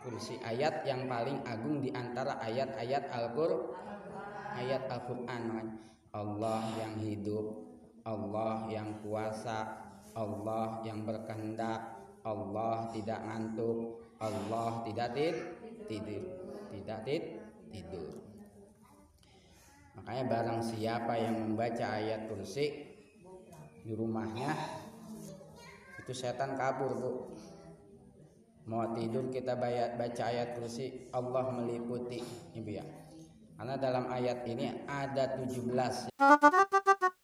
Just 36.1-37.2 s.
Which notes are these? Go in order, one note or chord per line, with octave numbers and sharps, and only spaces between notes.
C#4
D4
D4
F#4
G4
G4
G4
F#4